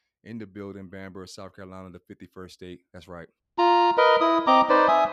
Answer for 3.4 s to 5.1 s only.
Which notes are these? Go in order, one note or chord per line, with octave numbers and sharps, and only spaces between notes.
F4 A#5
A#4 B4 D#5
E4 D#6
C4 D#5 A#5 D6
D#4 B4 C5 D5
E5 G#5 D#6